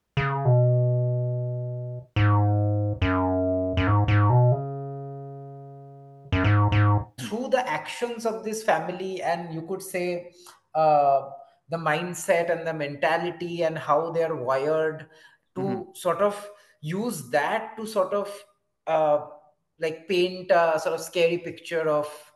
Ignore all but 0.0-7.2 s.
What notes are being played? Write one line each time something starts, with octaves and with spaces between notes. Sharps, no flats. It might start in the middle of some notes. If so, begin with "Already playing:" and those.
C#3
B2
G#2
F#2
F#2
G#2
G#2
B2
C#3
F#2
G#2
G#2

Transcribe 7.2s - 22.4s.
through the actions of this family and you could say uh, the mindset and the mentality and how they're wired to Mhm. sort of use that to sort of uh, like paint a sort of scary picture of